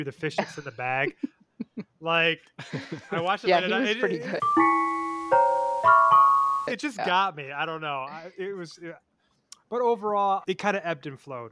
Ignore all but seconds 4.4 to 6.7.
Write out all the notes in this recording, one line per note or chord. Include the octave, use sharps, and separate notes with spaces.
D6
E4 G#5 C#6 B6 C#7
C5 C#5 G5 A#5
E5 B5 C#6 D6 F6
A5 C#6 D#6